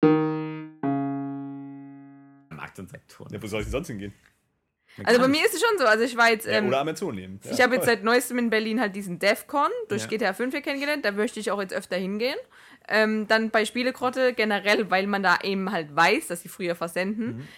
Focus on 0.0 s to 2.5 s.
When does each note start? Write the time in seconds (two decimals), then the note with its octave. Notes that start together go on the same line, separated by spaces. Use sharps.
0.03 D#3
0.83 C#3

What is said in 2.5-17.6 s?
Markt und Saturn. Ja, wo soll ich denn sonst hingehen? Also bei mir ist es schon so. Also ich war jetzt. Ja, Ähm, oder Amazon nehmen. Ja, Ich habe jetzt seit neuestem in Berlin halt diesen DEFCON durch Ja. GTA 5 hier kennengelernt. Da möchte ich auch jetzt öfter hingehen. Ähm, dann bei Spielegrotte generell, weil man da eben halt weiß, dass sie früher versenden.